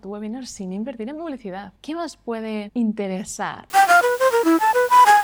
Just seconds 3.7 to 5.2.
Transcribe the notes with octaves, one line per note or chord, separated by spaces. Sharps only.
G5
F5
B4
C5
A#4
E4
A5
B4
B5
G#5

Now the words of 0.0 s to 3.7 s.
tu webinar sin invertir en publicidad. ¿Qué más puede interesar